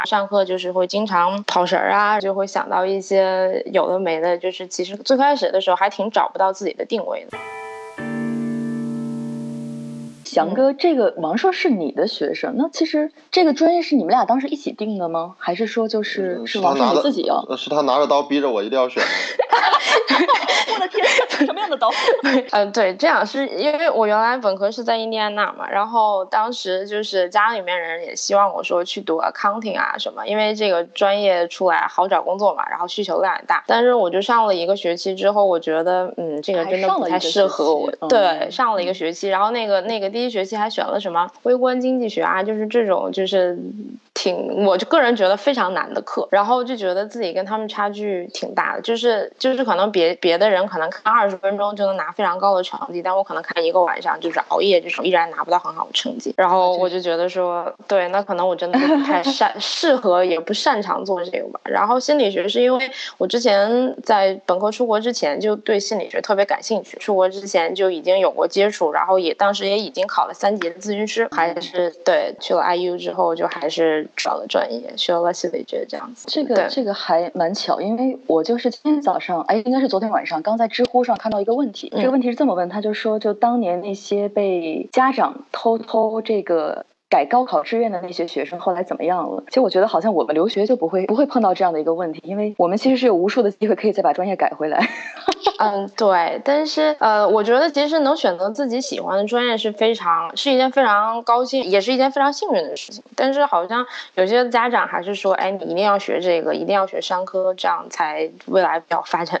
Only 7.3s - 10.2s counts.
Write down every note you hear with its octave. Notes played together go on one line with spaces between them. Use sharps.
A4 E5 G5 B5 D#6
D3 A#3 E4 G4 D5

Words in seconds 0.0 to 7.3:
上课就是会经常跑神儿啊，就会想到一些有的没的。就是其实最开始的时候还挺找不到自己的定位的。